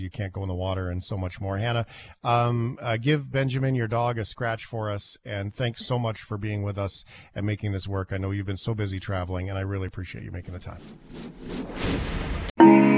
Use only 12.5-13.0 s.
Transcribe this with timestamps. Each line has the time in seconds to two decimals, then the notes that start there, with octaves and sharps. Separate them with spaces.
12.60 C#3 G#3 B3 E4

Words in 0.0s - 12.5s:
you can't go in the water and so much more. Hanna, um, uh, give Benjamin your dog a scratch for us, and thanks so much for being with us and making this work. I know you've been so busy traveling, and I really appreciate you making the time.